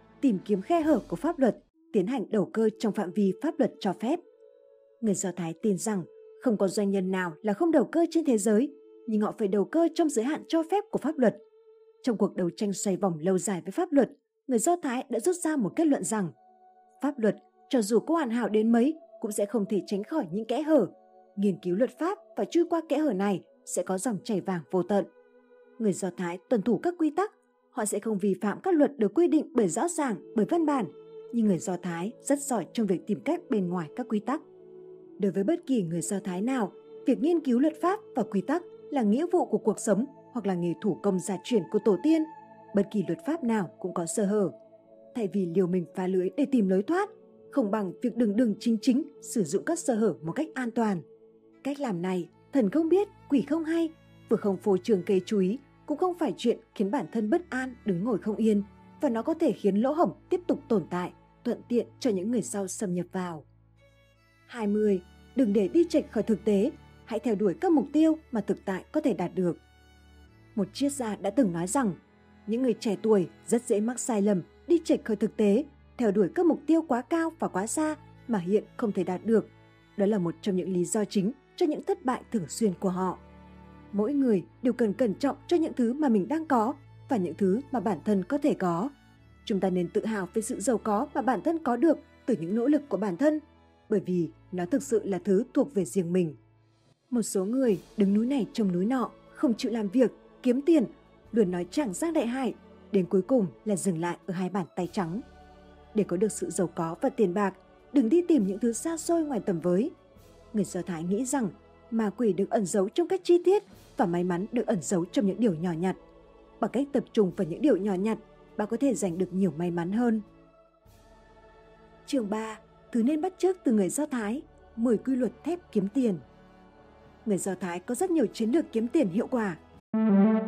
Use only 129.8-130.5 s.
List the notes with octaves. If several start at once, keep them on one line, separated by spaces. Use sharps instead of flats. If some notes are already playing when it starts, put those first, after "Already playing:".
A3
G3
A3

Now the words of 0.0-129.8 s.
Tìm kiếm khe hở của pháp luật, tiến hành đầu cơ trong phạm vi pháp luật cho phép. Người Do Thái tin rằng không có doanh nhân nào là không đầu cơ trên thế giới, nhưng họ phải đầu cơ trong giới hạn cho phép của pháp luật. Trong cuộc đấu tranh xoay vòng lâu dài với pháp luật, người Do Thái đã rút ra một kết luận rằng pháp luật cho dù có hoàn hảo đến mấy cũng sẽ không thể tránh khỏi những kẽ hở. Nghiên cứu luật pháp và chui qua kẽ hở này sẽ có dòng chảy vàng vô tận. Người Do Thái tuân thủ các quy tắc, họ sẽ không vi phạm các luật được quy định bởi rõ ràng, bởi văn bản, nhưng người Do Thái rất giỏi trong việc tìm cách bên ngoài các quy tắc. Đối với bất kỳ người Do Thái nào, việc nghiên cứu luật pháp và quy tắc là nghĩa vụ của cuộc sống hoặc là nghề thủ công gia truyền của tổ tiên. Bất kỳ luật pháp nào cũng có sơ hở. Thay vì liều mình phá lưới để tìm lối thoát, không bằng việc đừng đừng chính chính sử dụng các sơ hở một cách an toàn. Cách làm này, thần không biết, quỷ không hay, vừa không phô trường cây chú ý, cũng không phải chuyện khiến bản thân bất an đứng ngồi không yên và nó có thể khiến lỗ hổng tiếp tục tồn tại, thuận tiện cho những người sau xâm nhập vào. 20. Đừng để đi chệch khỏi thực tế, hãy theo đuổi các mục tiêu mà thực tại có thể đạt được. Một triết gia đã từng nói rằng, những người trẻ tuổi rất dễ mắc sai lầm đi chệch khỏi thực tế, theo đuổi các mục tiêu quá cao và quá xa mà hiện không thể đạt được. Đó là một trong những lý do chính cho những thất bại thường xuyên của họ. Mỗi người đều cần cẩn trọng cho những thứ mà mình đang có và những thứ mà bản thân có thể có. Chúng ta nên tự hào về sự giàu có mà bản thân có được từ những nỗ lực của bản thân, bởi vì nó thực sự là thứ thuộc về riêng mình. Một số người đứng núi này trông núi nọ, không chịu làm việc, kiếm tiền, luôn nói chẳng sang đại hải, đến cuối cùng là dừng lại ở hai bàn tay trắng. Để có được sự giàu có và tiền bạc, đừng đi tìm những thứ xa xôi ngoài tầm với. Người Do Thái nghĩ rằng ma quỷ được ẩn giấu trong các chi tiết và may mắn được ẩn giấu trong những điều nhỏ nhặt. Bằng cách tập trung vào những điều nhỏ nhặt, bạn có thể giành được nhiều may mắn hơn. Chương 3. Thứ nên bắt chước từ người Do Thái 10 quy luật thép kiếm tiền Người Do Thái có rất nhiều chiến lược kiếm tiền hiệu quả,